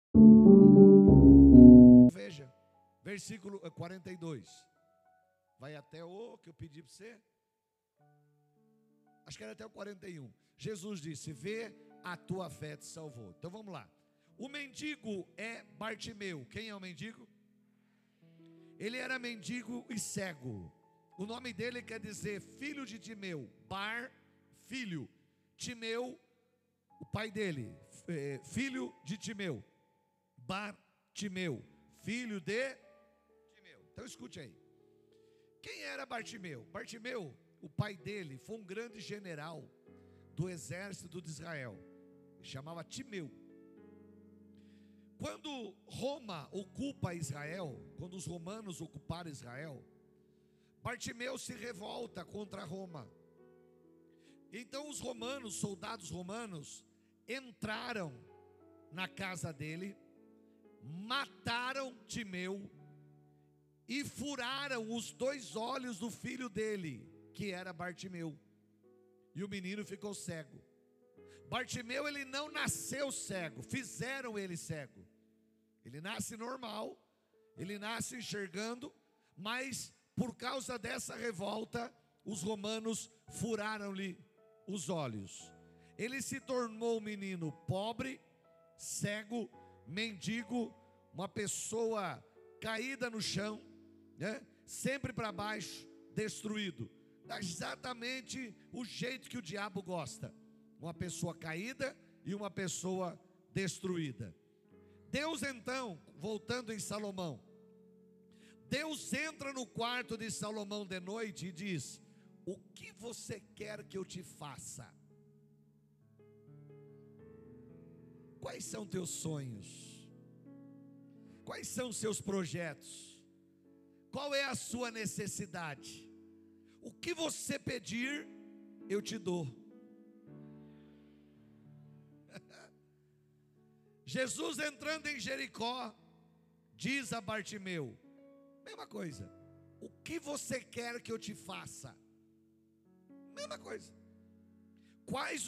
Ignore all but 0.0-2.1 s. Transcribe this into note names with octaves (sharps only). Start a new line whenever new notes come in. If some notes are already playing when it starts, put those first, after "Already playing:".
D2 A3
G3
D3
G3
C#2
B2